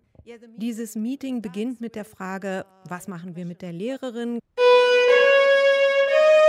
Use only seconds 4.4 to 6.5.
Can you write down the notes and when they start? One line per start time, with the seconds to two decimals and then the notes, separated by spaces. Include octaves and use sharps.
4.58 B4
5.09 C#5
6.10 D#5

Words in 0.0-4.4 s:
Dieses Meeting beginnt mit der Frage, was machen wir mit der Lehrerin?